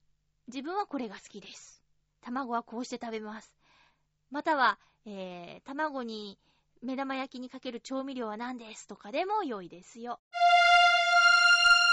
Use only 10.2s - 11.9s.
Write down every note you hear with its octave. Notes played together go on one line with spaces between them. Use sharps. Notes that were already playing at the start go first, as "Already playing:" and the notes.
F5
F6